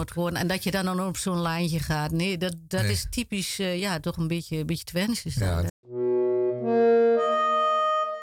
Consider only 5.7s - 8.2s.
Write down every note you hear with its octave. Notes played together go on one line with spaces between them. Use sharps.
B2
A#3
D#5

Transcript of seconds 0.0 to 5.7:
moet gewoon. En dat je dan dan op zo'n lijntje gaat. Nee, dat, dat Nee. is typisch, eh, ja, toch een beetje, een beetje Twents is dat, Ja, hè?